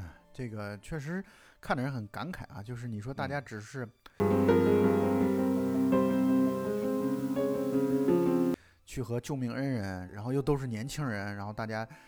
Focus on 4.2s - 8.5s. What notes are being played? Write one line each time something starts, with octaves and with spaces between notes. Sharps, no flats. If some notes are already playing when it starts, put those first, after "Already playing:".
Already playing: G2 F3 G#3 G#4
C4
F3 A#4
G#3
G2
C4
G3
C4
C3
C3
G3 C5
C4
C3
C3
G#3
C4
C#3
C#3
G#3 C#5
C4
C#3
C#3
F3
C4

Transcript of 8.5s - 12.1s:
去和救命恩人，然后又都是年轻人，然后大家